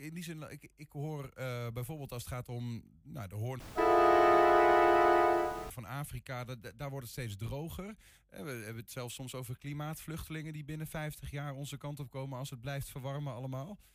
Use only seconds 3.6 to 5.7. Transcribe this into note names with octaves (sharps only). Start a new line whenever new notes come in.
E4 F4 G#4 A4 D#5 F#5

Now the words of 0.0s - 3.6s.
In die zin, ik, ik hoor eh, bijvoorbeeld als het gaat om nou, de hoorn